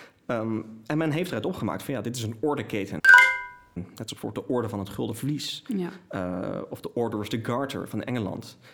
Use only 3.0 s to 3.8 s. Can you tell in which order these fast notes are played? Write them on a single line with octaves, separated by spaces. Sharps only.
G6 F#6 B5 C7